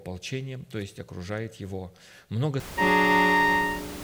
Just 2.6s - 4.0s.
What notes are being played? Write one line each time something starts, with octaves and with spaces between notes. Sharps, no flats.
F#3 D4 G#4 A#5